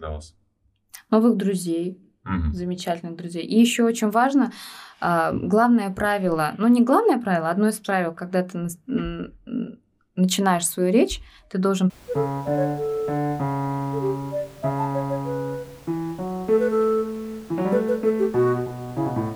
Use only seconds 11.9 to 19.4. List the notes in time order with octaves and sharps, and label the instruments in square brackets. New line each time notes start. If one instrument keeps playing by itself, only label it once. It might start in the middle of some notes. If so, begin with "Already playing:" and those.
[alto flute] B4
[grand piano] C#3 [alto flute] A4
[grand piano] D3 [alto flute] D5
[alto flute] C#5
A4
[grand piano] D3
C#3
[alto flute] A4
G4
D5
[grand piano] C#3 [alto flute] E5
[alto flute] A5
C#5
C#5
B4
[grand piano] E3
F#3
[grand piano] A3 [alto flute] A4
[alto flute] B4
A4
[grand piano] E3
F#3
G3
[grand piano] A3 [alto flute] B4
[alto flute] B4
[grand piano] A3 [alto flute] A4
[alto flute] G4
[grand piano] B2 [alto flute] F#4
[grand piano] B2
[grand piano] C#3 [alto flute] E4
[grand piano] B2
A2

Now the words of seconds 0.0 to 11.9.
для вас? Новых друзей, угу. замечательных друзей. И еще очень важно, а, главное правило, ну не главное правило, одно из правил, когда ты начинаешь свою речь, ты должен